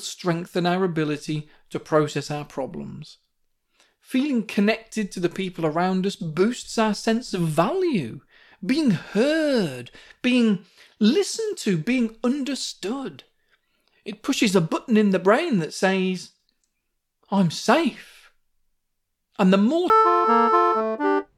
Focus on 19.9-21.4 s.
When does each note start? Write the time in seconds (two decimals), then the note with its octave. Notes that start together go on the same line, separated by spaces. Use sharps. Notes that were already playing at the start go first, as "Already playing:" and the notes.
Already playing: A4
20.05 F4
20.28 A#3
20.53 F4
20.75 A3
20.99 D4 G4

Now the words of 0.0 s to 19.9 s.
strengthen our ability to process our problems. Feeling connected to the people around us boosts our sense of value, being heard, being listened to, being understood. It pushes a button in the brain that says, I'm safe. And the more